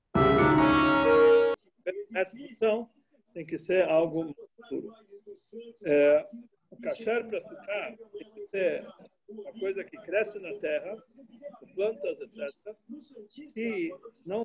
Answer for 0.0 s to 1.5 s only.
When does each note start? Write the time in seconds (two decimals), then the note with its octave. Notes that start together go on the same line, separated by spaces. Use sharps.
0.15 C2 C#3 G4 E5
0.38 D2 D4 D#4 F4 C#7
0.58 C#4 A#5
1.05 C#4 A#4